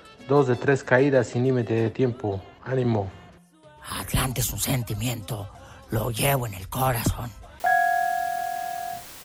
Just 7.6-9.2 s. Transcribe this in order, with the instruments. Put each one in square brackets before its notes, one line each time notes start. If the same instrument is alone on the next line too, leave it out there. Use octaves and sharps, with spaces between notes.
[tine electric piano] F5 F#5 G#6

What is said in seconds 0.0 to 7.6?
dos de tres caídas sin límite de tiempo. Ánimo. Atlante es un sentimiento, lo llevo en el corazón.